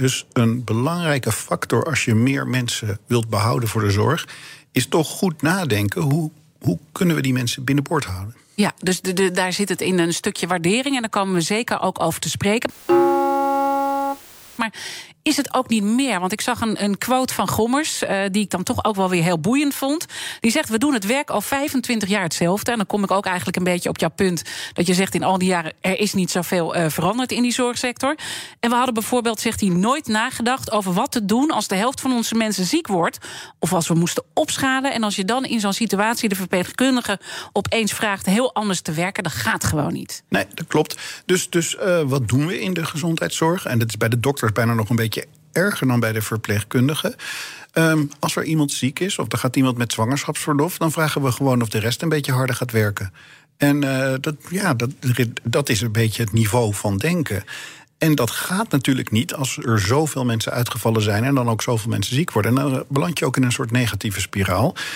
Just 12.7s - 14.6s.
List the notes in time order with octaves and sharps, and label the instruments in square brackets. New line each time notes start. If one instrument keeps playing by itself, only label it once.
[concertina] C#4 [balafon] F4